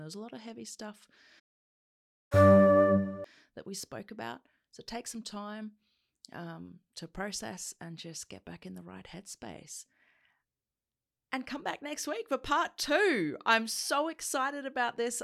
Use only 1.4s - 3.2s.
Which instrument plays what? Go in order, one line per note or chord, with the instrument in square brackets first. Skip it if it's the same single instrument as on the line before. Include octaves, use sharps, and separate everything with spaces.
[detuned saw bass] G2 [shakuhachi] D5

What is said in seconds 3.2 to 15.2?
that we spoke about. So take some time um, to process and just get back in the right headspace. And come back next week for part two. I'm so excited about this.